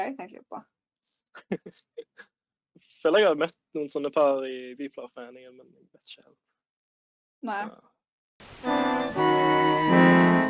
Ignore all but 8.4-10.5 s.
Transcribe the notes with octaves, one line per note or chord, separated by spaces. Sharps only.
E3 B3 C4 D4 A6
D#3 F#3 C#4 F#4 B5
F3 G#3 A3 C4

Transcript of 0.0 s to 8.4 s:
har jeg tenkt litt på. Føler jeg har møtt noen sånne par i Bipolarforeningen, men jeg vet ikke helt. Nei. Ja.